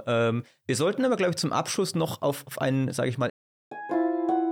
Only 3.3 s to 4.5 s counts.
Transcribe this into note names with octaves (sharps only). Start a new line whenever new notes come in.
G#5
E4 F4 C5
F#5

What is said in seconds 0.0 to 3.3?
Ähm, wir sollten aber, glaube ich, zum Abschluss noch auf, auf einen, sage ich mal,